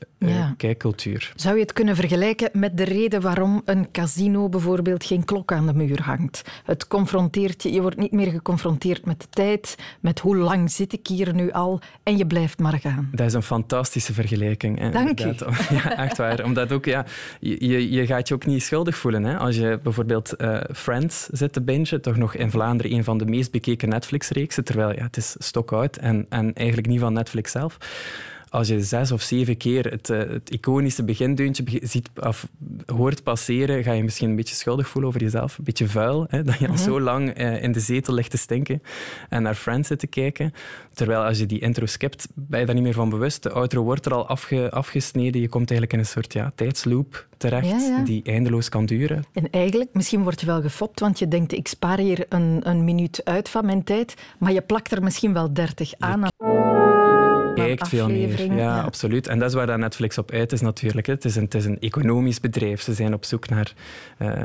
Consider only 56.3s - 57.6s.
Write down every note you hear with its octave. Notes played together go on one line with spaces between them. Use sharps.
A#1 A#2 G3 A3 B3 D4 A4
G#3 G#4
F#1 F2 D3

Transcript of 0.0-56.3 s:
ja. kijkcultuur. Zou je het kunnen vergelijken met de reden waarom een casino bijvoorbeeld geen klok aan de muur hangt? Het confronteert je, je wordt niet meer geconfronteerd met de tijd, met hoe lang zit ik hier nu al en je blijft maar gaan. Dat is een fantastische vergelijking. Dank je. Ja, echt waar. Omdat ook, ja, je, je gaat je ook niet schuldig voelen. Hè? Als je bijvoorbeeld uh, Friends zit te bingen, toch nog in Vlaanderen een van de meest bekeken Netflix-reeksen, terwijl ja, het is stock-out en, en eigenlijk niet van Netflix zelf als je zes of zeven keer het, het iconische begindeuntje ziet, of hoort passeren, ga je misschien een beetje schuldig voelen over jezelf. Een beetje vuil, hè, dat je al mm -hmm. zo lang uh, in de zetel ligt te stinken en naar Friends zit te kijken. Terwijl als je die intro skipt, ben je daar niet meer van bewust. De outro wordt er al afge, afgesneden. Je komt eigenlijk in een soort ja, tijdsloop terecht ja, ja. die eindeloos kan duren. En eigenlijk, misschien word je wel gefopt, want je denkt, ik spaar hier een, een minuut uit van mijn tijd, maar je plakt er misschien wel dertig aan je aan